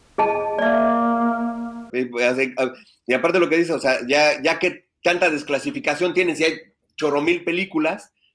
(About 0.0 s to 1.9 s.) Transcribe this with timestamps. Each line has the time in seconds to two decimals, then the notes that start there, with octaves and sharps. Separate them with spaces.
0.18 G#4 D#5 A5
0.59 A#3 D5 E5